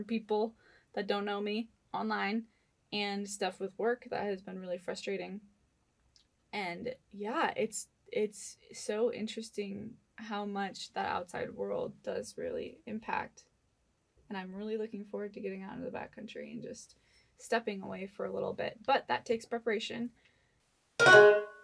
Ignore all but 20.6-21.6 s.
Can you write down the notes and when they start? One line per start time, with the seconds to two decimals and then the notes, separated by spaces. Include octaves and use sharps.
21.00 A#4
21.06 F#4
21.13 G#3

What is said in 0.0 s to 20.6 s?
people that don't know me online and stuff with work that has been really frustrating. And yeah it's it's so interesting how much that outside world does really impact and i'm really looking forward to getting out into the backcountry and just stepping away for a little bit. But that takes preparation